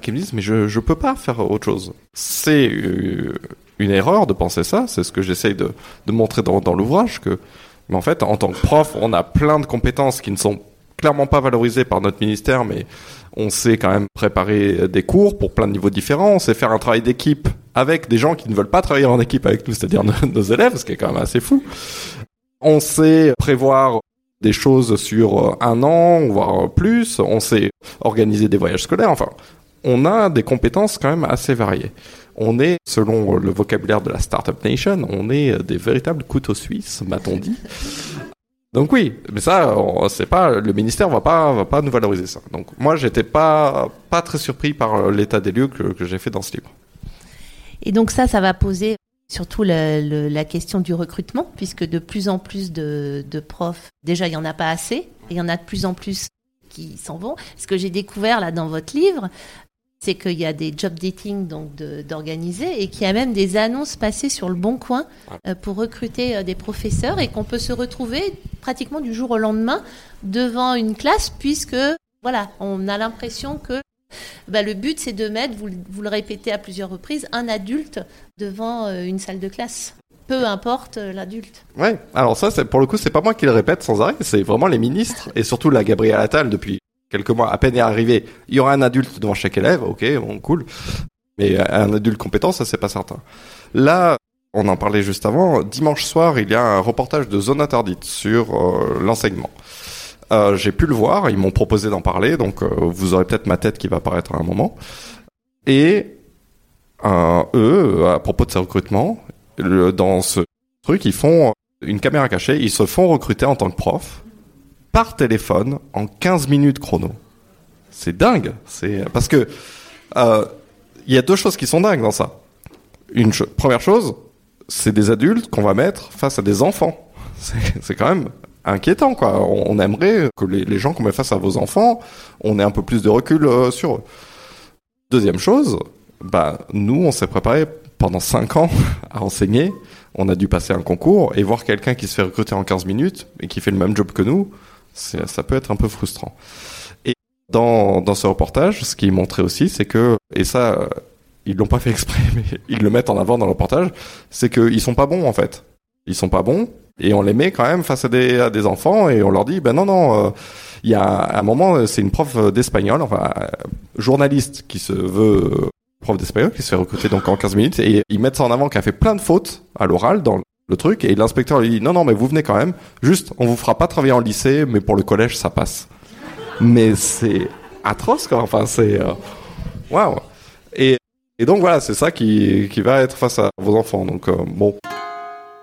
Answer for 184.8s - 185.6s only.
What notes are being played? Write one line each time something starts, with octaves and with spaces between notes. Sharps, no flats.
F4
G#4
F#5